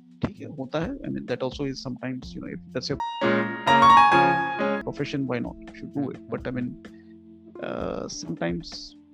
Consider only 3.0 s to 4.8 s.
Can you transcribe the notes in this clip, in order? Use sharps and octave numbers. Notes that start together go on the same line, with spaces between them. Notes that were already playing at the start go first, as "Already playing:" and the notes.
Already playing: A#5
A#2 G#3 C#4
C#3 A#3 C#4 A#5
C#6
A#5
G#5
C#3 F3 C#4 G#5
G#3 C#4